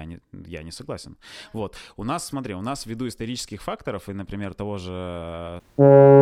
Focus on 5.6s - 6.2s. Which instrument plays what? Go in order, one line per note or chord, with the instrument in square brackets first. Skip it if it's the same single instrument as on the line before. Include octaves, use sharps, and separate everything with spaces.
[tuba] C#3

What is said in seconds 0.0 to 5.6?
не, я не согласен. Вот. У нас, смотри, у нас ввиду исторических факторов и, например, того же э,